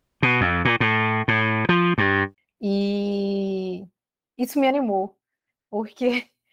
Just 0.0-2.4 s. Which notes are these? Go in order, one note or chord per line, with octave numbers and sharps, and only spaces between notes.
B2
F2
A#2
A2
A2
F3
G2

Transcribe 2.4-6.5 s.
E isso me animou, porque